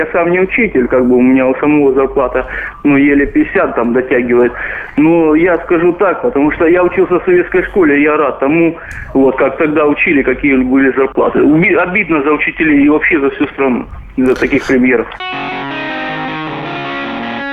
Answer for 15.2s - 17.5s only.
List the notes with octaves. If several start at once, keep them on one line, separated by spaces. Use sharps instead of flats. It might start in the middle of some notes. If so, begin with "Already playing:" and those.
Already playing: F#4
C#3
C#3
D#4
C4
D#3
D#3
C#3
F4
C#4
A#2
C#4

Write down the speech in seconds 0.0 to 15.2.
Я сам не учитель, как бы у меня у самого зарплата, ну, еле 50 там дотягивает. Но я скажу так, потому что я учился в советской школе, я рад тому, вот, как тогда учили, какие были зарплаты. Обидно за учителей и вообще за всю страну из-за таких премьеров.